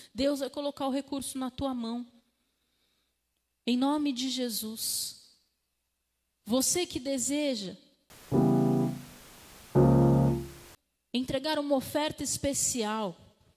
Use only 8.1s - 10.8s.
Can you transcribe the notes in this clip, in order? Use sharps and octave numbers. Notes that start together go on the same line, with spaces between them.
C#3 E3 G3 B3
C#2 C#3 F3 A#3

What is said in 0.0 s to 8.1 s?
Deus vai colocar o recurso na tua mão. Em nome de Jesus. Você que deseja